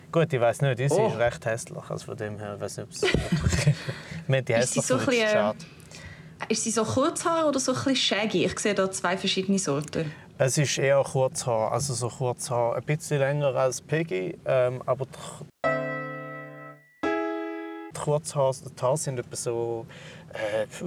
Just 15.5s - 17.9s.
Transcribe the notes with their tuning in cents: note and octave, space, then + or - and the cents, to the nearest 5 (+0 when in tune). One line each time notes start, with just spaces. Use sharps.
D3 +0 C4 -15 E5 -25
E4 -5 G#4 +0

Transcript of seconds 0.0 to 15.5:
Gut, ich weiß nicht, sie Oh. ist recht hässlich. Also von dem her, ich weiß nicht, ob es. Wir haben die Ist sie hässlich so gefunden, bisschen, schade. Ist sie so Kurzhaar oder so ein bisschen shaggy? Ich sehe da zwei verschiedene Sorten. Es ist eher Kurzhaar, also so Kurzhaar, ein bisschen länger als Peggy, ähm, aber die